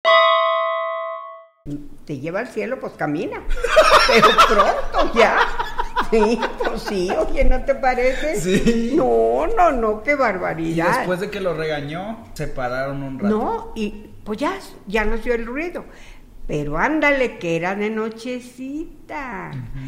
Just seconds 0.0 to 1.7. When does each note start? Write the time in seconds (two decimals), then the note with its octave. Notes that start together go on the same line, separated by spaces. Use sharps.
0.05 E5 C6 C#6 D#6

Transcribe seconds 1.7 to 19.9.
te lleva al cielo, pues camina. Pero pronto ya. Sí, pues sí, oye, ¿no te parece? Sí. No, no, no, qué Y barbaridad. después de que lo regañó, se pararon un rato. No, y pues ya, ya no se oyó el ruido. Pero ándale, que era de nochecita.